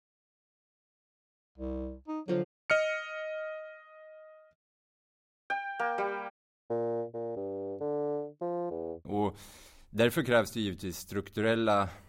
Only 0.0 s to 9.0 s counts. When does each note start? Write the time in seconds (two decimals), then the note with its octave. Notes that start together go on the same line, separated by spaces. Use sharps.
1.58 C2
2.08 D#4
2.28 D3 F3 F#3 F5
2.70 D#5 F6 C#7
5.50 G5
5.79 A#3
5.98 G3
6.70 A#2
7.13 A#2
7.36 G2
7.80 D3
8.41 F3
8.70 E2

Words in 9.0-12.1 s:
Och därför krävs det givetvis strukturella